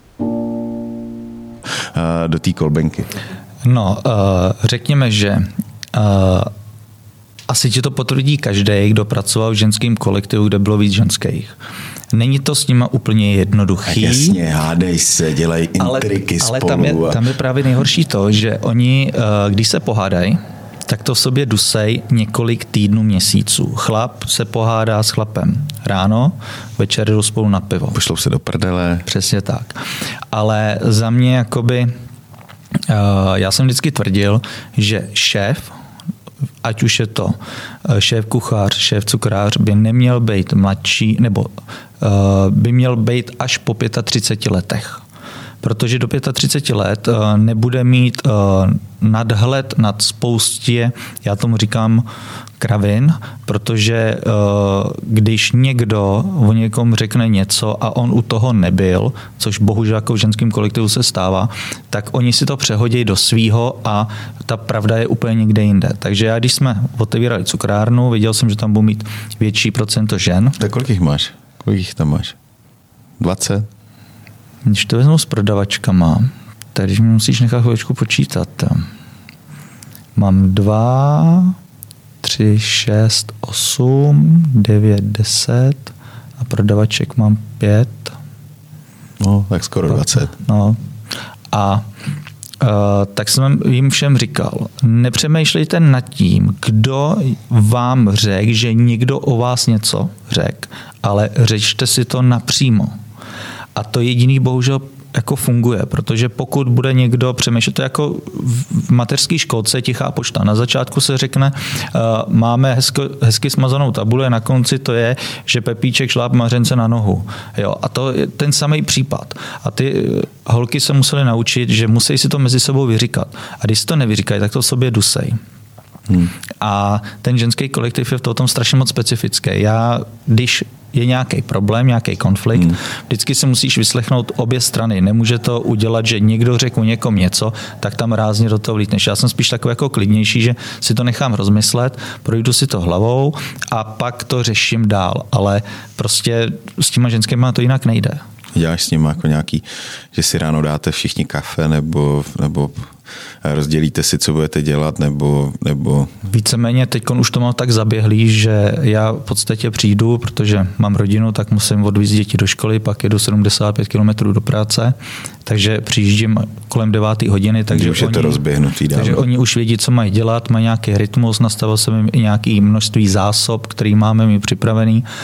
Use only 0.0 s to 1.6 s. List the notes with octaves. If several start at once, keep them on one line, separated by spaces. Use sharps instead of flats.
A#2 D4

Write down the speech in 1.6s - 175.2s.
uh, do té kolbenky. No, uh, řekněme, že uh, asi ti to potvrdí každý, kdo pracoval v ženském kolektivu, kde bylo víc ženských. Není to s nima úplně jednoduchý. Tak jasně, hádej se, dělají intriky ale, ale spolu. tam je, tam je právě nejhorší to, že oni, když se pohádají, tak to v sobě dusej několik týdnů, měsíců. Chlap se pohádá s chlapem ráno, večer jdou spolu na pivo. Pošlou se do prdele. Přesně tak. Ale za mě jakoby, uh, já jsem vždycky tvrdil, že šéf, ať už je to eh, šéf kuchař, šéf cukrář, by neměl být mladší, nebo uh, by měl být až po 35 letech protože do 35 let eh, nebude mít eh, nadhled nad spoustě, já tomu říkám, kravin, protože eh, když někdo o někom řekne něco a on u toho nebyl, což bohužel jako v ženském kolektivu se stává, tak oni si to přehodí do svýho a ta pravda je úplně někde jinde. Takže já, když jsme otevírali cukrárnu, viděl jsem, že tam budu mít větší procento žen. Tak kolik jich máš? Kolik jich tam máš? 20? Když to vezmu s prodavačkama, tak když mi musíš nechat chvíličku počítat. Mám dva, tři, šest, osm, devět, deset a prodavaček mám pět. No, tak skoro dvacet. No. A Uh, tak jsem jim všem říkal, nepřemýšlejte nad tím, kdo vám řekl, že někdo o vás něco řekl, ale řečte si to napřímo. A to jediný bohužel jako funguje, protože pokud bude někdo přemýšlet, to jako v mateřské školce tichá pošta. Na začátku se řekne, uh, máme hezky, hezky smazanou tabuli a na konci to je, že Pepíček šláp mařence na nohu. Jo, a to je ten samý případ. A ty eh, holky se musely naučit, že musí si to mezi sebou vyříkat. A když si to nevyříkají, tak to v sobě dusej. Hmm. A ten ženský kolektiv je v tom strašně moc specifický. Já, když je nějaký problém, nějaký konflikt, hmm. vždycky si musíš vyslechnout obě strany. Nemůže to udělat, že někdo řekl někom něco, tak tam rázně do toho vlítneš. Já jsem spíš takový jako klidnější, že si to nechám rozmyslet, projdu si to hlavou a pak to řeším dál. Ale prostě s těma ženskými to jinak nejde. Děláš s nimi jako nějaký, že si ráno dáte všichni kafe nebo, nebo rozdělíte si, co budete dělat, nebo... nebo... Víceméně teď už to mám tak zaběhlý, že já v podstatě přijdu, protože mám rodinu, tak musím odvízt děti do školy, pak jedu 75 km do práce, takže přijíždím kolem 9. hodiny, takže už je to rozběhnutý dávno. Takže oni už vědí, co mají dělat, mají nějaký rytmus, nastavil jsem jim i nějaký množství zásob, který máme mi připravený,